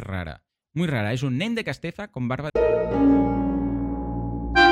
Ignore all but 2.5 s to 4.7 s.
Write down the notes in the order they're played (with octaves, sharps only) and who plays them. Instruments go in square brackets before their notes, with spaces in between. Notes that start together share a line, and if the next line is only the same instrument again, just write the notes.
[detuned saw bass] A#1 [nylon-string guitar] A4 A#4 D#5
[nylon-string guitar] G3 C#4
[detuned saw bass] D4 [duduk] F4 [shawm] G5